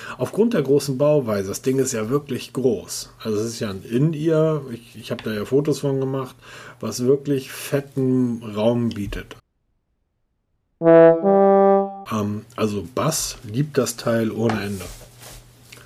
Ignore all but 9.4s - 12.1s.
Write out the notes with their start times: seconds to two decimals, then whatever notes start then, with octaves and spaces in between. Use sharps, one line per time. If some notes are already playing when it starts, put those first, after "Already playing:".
10.83 E3
11.24 G3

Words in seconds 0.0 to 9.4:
aufgrund der großen Bauweise. Das Ding ist ja wirklich groß. Also es ist ja ein In-Ear. Ich, ich habe da ja Fotos von gemacht, was wirklich fetten Raum bietet.